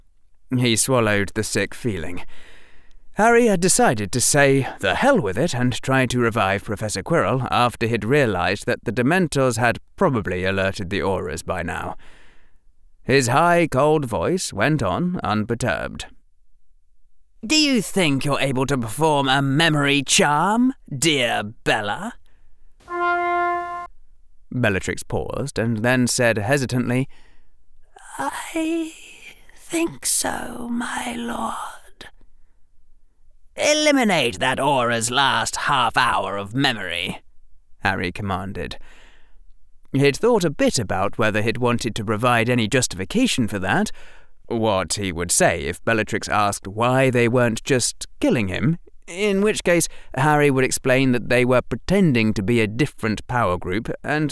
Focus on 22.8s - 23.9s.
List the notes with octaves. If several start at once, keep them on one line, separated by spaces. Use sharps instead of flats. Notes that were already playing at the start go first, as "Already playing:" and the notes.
F4